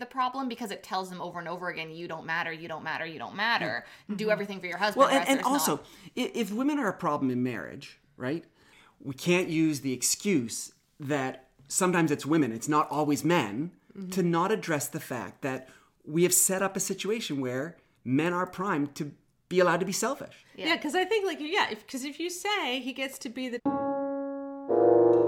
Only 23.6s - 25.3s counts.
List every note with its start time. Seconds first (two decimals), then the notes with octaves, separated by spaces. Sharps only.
23.65 C#4
24.68 E2 A#2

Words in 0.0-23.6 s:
the problem because it tells them over and over again, "You don't matter. You don't matter. You don't matter. Do mm-hmm. everything for your husband." Well, and, and also, not." if women are a problem in marriage, right, we can't use the excuse that sometimes it's women, it's not always men, to not address the fact that we have set up a situation where men are primed to be allowed to be selfish. Yeah, because I think like yeah, because if, you say he gets to be the